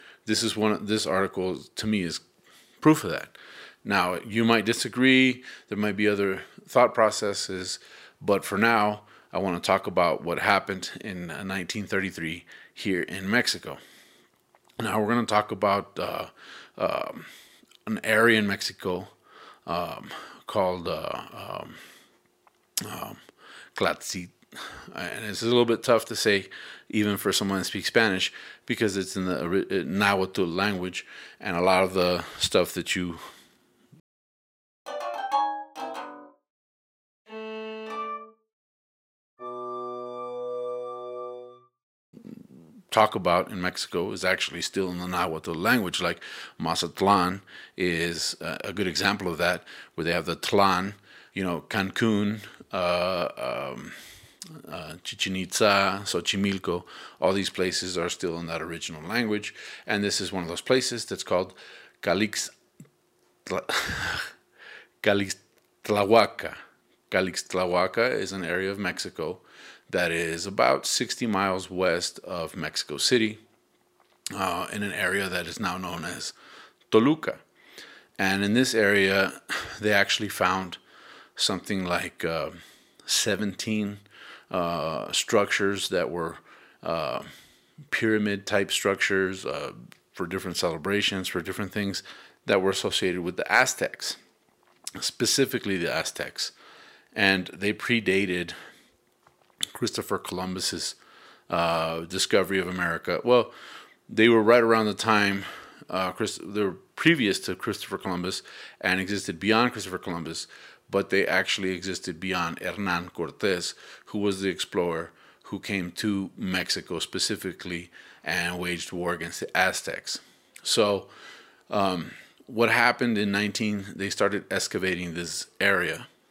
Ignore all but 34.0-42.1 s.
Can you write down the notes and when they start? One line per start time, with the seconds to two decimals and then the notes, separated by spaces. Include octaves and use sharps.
34.86 B3 D5
35.00 F4 F#4 D5
35.14 A4 G5
35.31 D#4 C#5 G#5
35.76 D#3 C4 E4
35.94 D3 F#3 B3
37.28 A3
37.86 D5 D6
39.40 B2 D6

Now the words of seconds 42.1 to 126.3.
talk about in Mexico is actually still in the Nahuatl language. Like Mazatlan is a good example of that, where they have the Tlan, you know, Cancun, uh, um, uh, Chichen Itza, Xochimilco, all these places are still in that original language. And this is one of those places that's called Calix, Calixtlahuaca. Calixtlahuaca is an area of Mexico that is about 60 miles west of Mexico City uh, in an area that is now known as Toluca. And in this area, they actually found something like uh, 17 uh, structures that were uh, pyramid type structures uh, for different celebrations, for different things that were associated with the Aztecs, specifically the Aztecs. And they predated Christopher Columbus's uh, discovery of America. Well, they were right around the time uh, Chris, they were previous to Christopher Columbus and existed beyond Christopher Columbus, but they actually existed beyond Hernan Cortez, who was the explorer who came to Mexico specifically and waged war against the Aztecs. So, um, what happened in 19? They started excavating this area,